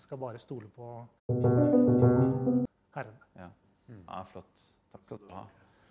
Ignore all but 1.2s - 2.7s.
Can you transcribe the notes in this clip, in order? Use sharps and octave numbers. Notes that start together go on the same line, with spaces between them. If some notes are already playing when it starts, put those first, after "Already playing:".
B2
B2
D4
B3
B2
B2
C3
C3
B3